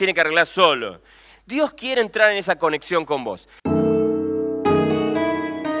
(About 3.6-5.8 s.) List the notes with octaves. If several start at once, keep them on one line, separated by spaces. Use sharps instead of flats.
F#2 D#3 A3 A4
F#2 D#3 A3 D#4 G#4
F#4
E4
D#4